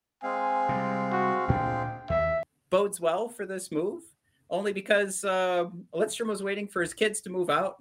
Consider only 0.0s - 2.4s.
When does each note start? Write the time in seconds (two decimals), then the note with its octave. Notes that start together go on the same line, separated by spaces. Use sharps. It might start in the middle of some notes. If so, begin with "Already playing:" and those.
0.23 G#3 C4 F5 G#5
0.69 C3 G3
1.12 F#4
1.48 D2 A#2 D4 G5
2.10 D#2 E5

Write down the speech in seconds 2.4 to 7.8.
bodes well for this move. Only because uh, Lidstrom was waiting for his kids to move out.